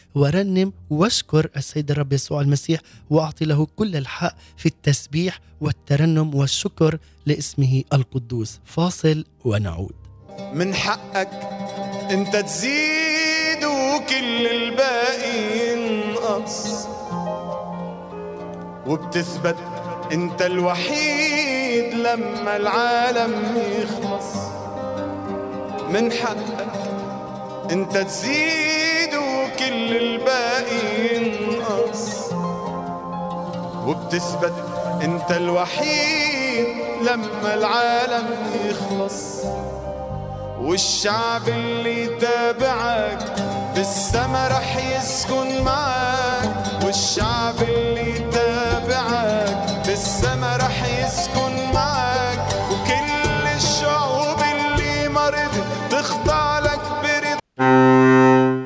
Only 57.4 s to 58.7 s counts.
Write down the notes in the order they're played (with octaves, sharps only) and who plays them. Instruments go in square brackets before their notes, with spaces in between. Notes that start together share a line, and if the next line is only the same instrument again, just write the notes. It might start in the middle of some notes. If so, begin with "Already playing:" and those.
[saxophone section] C3